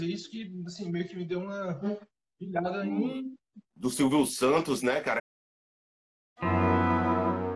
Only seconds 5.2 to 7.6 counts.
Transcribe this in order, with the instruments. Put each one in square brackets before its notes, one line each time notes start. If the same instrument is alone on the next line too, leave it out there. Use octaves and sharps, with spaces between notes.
[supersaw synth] F#2 [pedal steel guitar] F3 [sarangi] B3 [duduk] E4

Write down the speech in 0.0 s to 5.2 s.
E isso que, assim, meio que me deu uma pilhada em... Do Silvio Santos, né, cara?